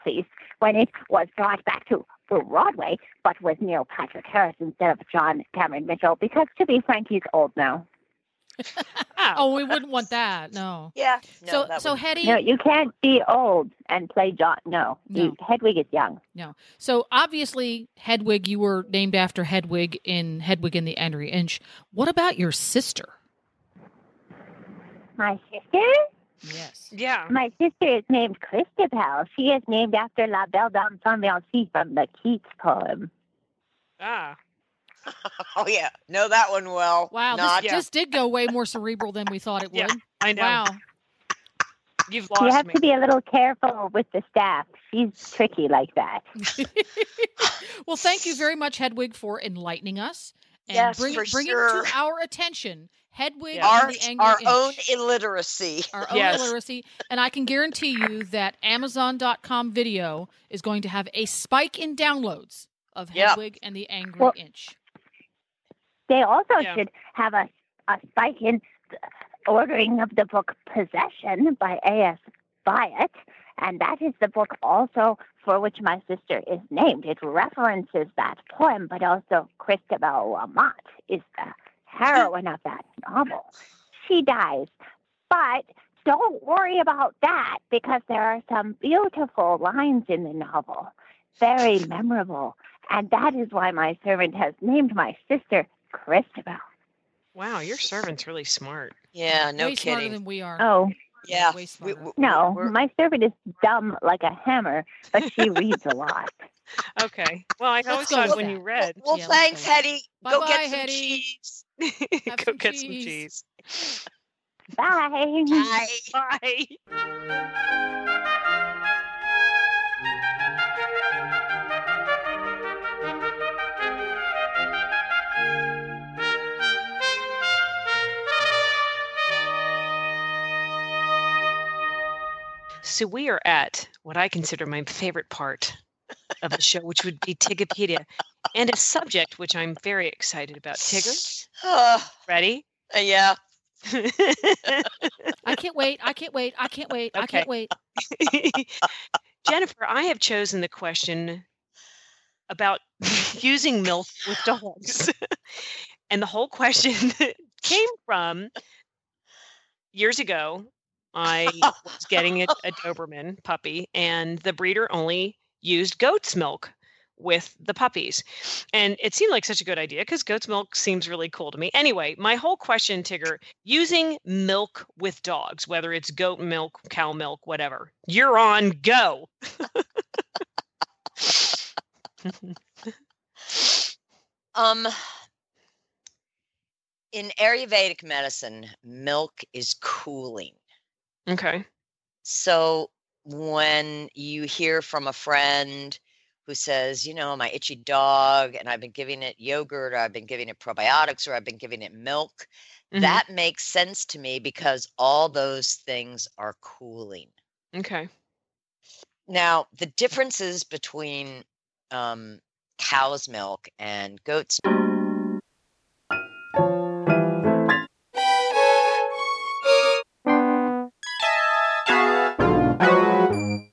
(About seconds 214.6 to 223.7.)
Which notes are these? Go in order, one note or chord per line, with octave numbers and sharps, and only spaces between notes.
G3 A3 A#3 D4 F#4 G4
F6 D#7
F3 C#5 A5
E3 F3 G3 E5 F6 D#7
E3 A3 C4 E4
C6 G#6 A6 B6 F7
B4 G5 B5
A4 B4 C#5 G#5
C#6
A#4 C#5 D6 D#6 F6
B3 D4 G5 C6
B5 G#6
D#5 E5 G#5 A5
B3 F#4 G#4 E5 F5 A5
B1 G#2 B2 D3 F4
F3 F#3 G#3 F#4 B4
G#2 D7